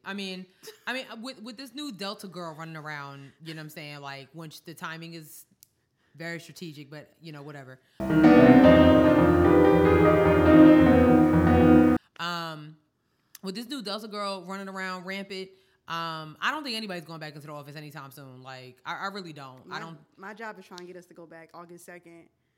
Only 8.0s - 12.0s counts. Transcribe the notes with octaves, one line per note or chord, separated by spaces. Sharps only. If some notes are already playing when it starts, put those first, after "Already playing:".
Already playing: C2
D#3
B3 D4
C3
C4
F2 C4 D#4
D#3
D4 F4
F2
D#3 G4 B4
G4 B4
F2
F4 G#4
D#3 G#4
D#4 G4
F2 D4 F4
C4 D#4
D#3
C4
F2
B3
D#3
F2
B3
D#3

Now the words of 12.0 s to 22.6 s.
Um, with this new Delta girl running around rampant, um, I don't think anybody's going back into the office anytime soon. Like, I, I really don't. My, I don't. My job is trying to get us to go back August second,